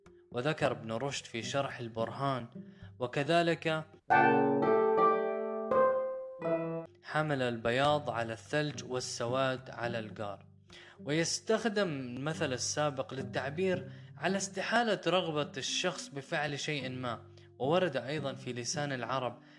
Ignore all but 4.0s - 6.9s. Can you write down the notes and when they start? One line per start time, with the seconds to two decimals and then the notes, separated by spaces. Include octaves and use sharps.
4.10 A#2 C#3 F#5 G5 A5
4.62 A3 G4 A4
4.97 G4 D5
5.71 C5
6.42 E3 B4 E5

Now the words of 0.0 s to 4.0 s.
وذكر ابن رشد في شرح البرهان وكذلك